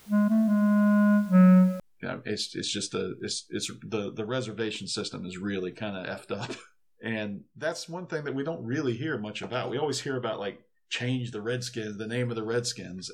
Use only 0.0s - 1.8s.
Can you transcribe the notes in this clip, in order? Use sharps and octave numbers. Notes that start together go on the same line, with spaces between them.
G#3
A3
G#3
F#3